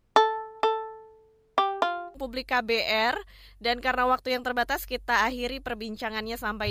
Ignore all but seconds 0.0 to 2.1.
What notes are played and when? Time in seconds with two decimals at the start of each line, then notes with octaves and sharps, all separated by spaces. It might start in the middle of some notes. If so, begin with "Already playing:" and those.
0.16 A4
0.63 A4
1.58 G4
1.82 F4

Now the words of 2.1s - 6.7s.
Publik KBR. Dan karena waktu yang terbatas, kita akhiri perbincangannya sampai